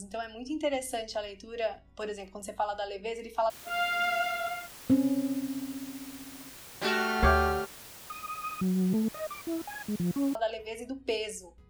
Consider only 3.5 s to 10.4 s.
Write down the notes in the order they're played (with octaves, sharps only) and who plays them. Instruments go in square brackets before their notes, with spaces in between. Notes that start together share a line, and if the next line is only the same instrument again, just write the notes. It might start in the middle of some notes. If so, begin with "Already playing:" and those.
[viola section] F5
[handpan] C4 C#4
[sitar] G3 F#4 [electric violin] A3 F6
[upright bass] D2 [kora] G4 C#5 F5
[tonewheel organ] D#6
D#6
F#3
A3
D#5
D6
E4
G#5
G#3
F3
C#4